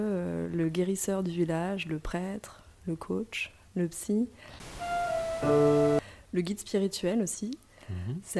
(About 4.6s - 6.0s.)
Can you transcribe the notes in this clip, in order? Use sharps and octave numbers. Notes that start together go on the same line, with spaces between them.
F5
E5
D3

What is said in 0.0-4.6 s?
euh, le guérisseur du village, le prêtre, le coach, le psy,